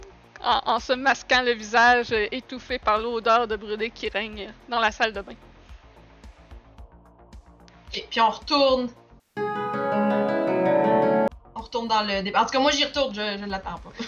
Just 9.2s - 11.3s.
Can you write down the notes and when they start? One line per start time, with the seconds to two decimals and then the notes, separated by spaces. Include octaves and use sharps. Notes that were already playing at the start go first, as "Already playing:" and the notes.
9.37 G#4
9.55 B4
9.73 C#4
9.92 G#3
10.10 B3
10.28 E4
10.47 F#3
10.65 D3
10.84 A3
11.02 C#4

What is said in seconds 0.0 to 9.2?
en, en se masquant le visage euh, étouffé par l'odeur de brûlé qui règne dans la salle de bain. Et puis on retourne.